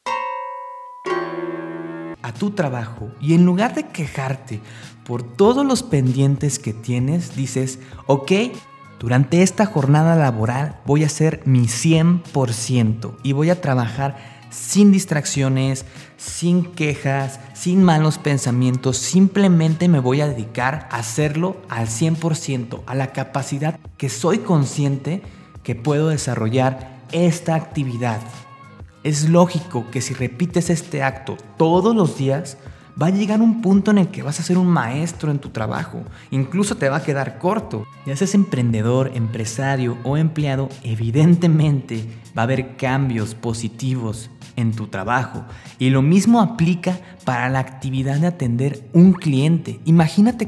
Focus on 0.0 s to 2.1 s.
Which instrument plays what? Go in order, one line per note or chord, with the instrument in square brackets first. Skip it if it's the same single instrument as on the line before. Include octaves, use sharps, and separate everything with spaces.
[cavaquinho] C5 C#5 A#5 [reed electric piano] B5
[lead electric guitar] E2 [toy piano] F4 F#4 [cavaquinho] C#5 G5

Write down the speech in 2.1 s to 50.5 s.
a tu trabajo y en lugar de quejarte por todos los pendientes que tienes, dices, ok, durante esta jornada laboral voy a hacer mi 100% y voy a trabajar sin distracciones, sin quejas, sin malos pensamientos. Simplemente me voy a dedicar a hacerlo al 100%, a la capacidad que soy consciente que puedo desarrollar esta actividad. Es lógico que si repites este acto todos los días, Va a llegar un punto en el que vas a ser un maestro en tu trabajo. Incluso te va a quedar corto. Ya seas emprendedor, empresario o empleado, evidentemente va a haber cambios positivos en tu trabajo. Y lo mismo aplica para la actividad de atender un cliente. Imagínate